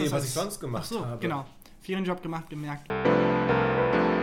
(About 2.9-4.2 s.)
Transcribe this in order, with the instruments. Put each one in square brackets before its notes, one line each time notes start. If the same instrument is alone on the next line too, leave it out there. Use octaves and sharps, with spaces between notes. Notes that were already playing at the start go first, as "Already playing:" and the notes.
Already playing: [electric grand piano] C2 [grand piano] A4
[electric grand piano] C3 F3 A3 D4 [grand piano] B4
[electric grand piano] C2 [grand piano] A#4
[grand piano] B4
[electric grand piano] C3 F3 A3 D4